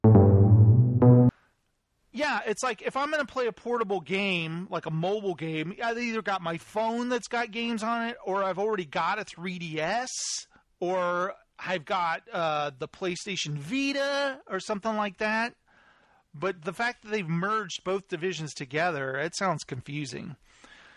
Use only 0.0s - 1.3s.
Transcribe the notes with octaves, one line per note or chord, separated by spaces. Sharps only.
A2
G2
A2
B2
B2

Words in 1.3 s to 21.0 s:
Yeah, it's like if I'm going to play a portable game, like a mobile game, I've either got my phone that's got games on it, or I've already got a 3DS, or I've got uh, the PlayStation Vita or something like that. But the fact that they've merged both divisions together, it sounds confusing.